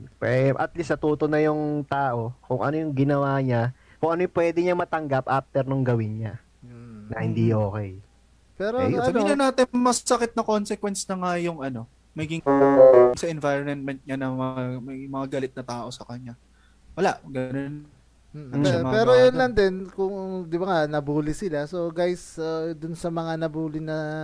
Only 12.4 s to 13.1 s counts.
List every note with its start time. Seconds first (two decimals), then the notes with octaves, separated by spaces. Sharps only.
12.46 C#3
12.61 C#3
12.76 C3
12.93 B2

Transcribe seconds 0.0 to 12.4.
Pero at least natuto na yung tao kung ano yung ginawa niya, kung ano yung pwede niya matanggap after nung gawin niya Mm. na hindi okay. Pero Eh, ano, Sabihin na natin, mas sakit na consequence na nga yung ano, maging